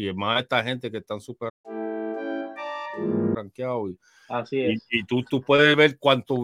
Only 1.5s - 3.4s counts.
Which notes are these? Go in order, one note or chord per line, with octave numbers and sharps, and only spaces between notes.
A3 E4 G4
C#4 E4 G5
D5 A5 A#5 D6
G#2 E3 F3 G3 G#3 A#3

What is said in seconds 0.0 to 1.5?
y más esta gente que están súper